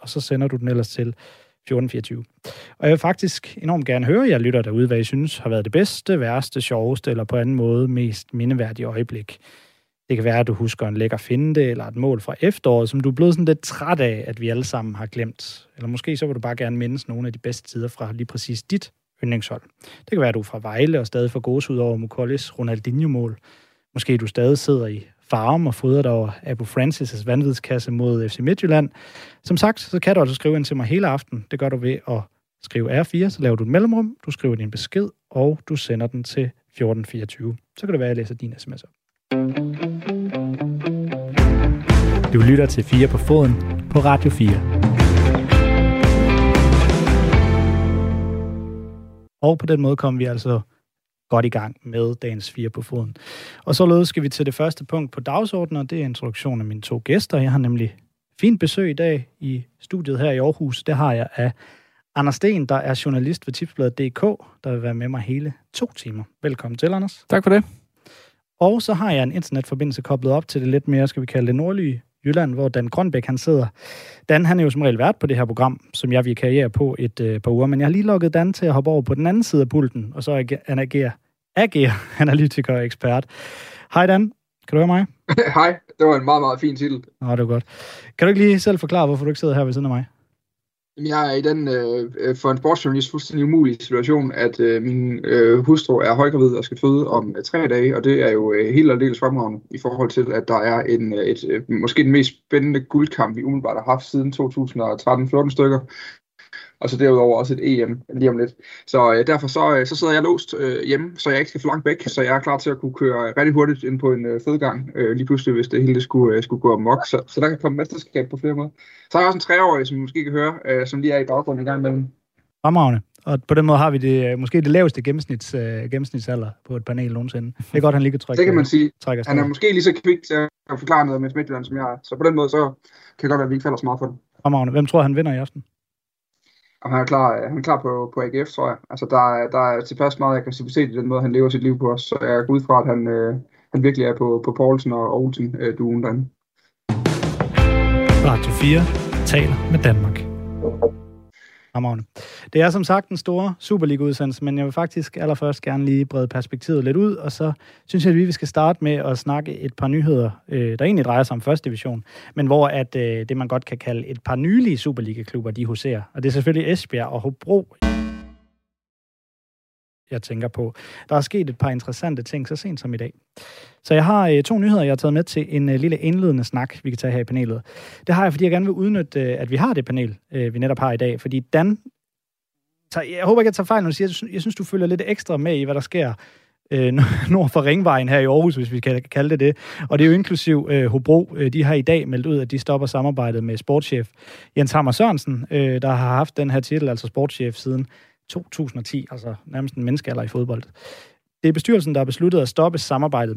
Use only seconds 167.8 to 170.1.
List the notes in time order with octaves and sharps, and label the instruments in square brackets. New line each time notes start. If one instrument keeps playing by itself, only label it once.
[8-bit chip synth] B1 A3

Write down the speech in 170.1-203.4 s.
jeg tænker på. Der er sket et par interessante ting så sent som i dag. Så jeg har øh, to nyheder, jeg har taget med til en øh, lille indledende snak, vi kan tage her i panelet. Det har jeg, fordi jeg gerne vil udnytte, øh, at vi har det panel, øh, vi netop har i dag. Fordi Dan jeg håber ikke, jeg tager fejl, når du siger, jeg synes, du følger lidt ekstra med i, hvad der sker øh, nord for Ringvejen her i Aarhus, hvis vi kan kalde det det. Og det er jo inklusiv øh, Hobro. Øh, de har i dag meldt ud, at de stopper samarbejdet med sportschef Jens Hammer Sørensen, øh, der har haft den her titel, altså sportschef, siden 2010, altså nærmest en menneskealder i fodbold. Det er bestyrelsen, der har besluttet at stoppe samarbejdet